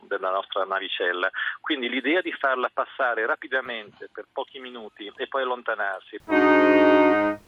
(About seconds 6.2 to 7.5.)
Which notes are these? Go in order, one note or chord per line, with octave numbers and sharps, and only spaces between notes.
G#2 D4 D#4 F#4